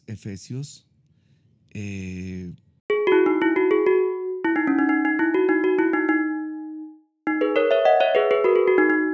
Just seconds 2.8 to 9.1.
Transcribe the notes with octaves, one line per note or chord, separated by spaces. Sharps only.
G#4
F#4
E4
D#4
E4
F#4
G#4
F#4
E4
D#4
C#4
D#4
D#4
D#4
E4
F#4
D#4
F#4
E4
D#4
D#4
D#4
G#4 B4
A#4 C#5
C#5 E5
D#5 F#5
C#5 E5
G#4 B4
G#4 B4
F#4 A#4
G#4
F#4
D#4
D#4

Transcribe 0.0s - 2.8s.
Efesios, eh,